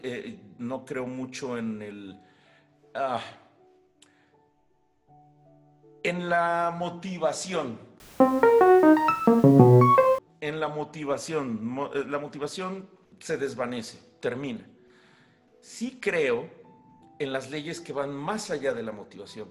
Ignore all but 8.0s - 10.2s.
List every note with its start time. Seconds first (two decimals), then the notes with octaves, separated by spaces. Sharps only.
8.20 C4
8.43 A#4
8.61 F#4
8.83 D#4
8.97 A#5
9.08 E6
9.27 A#3
9.44 C#3
9.59 B2
9.81 C#6
9.98 C5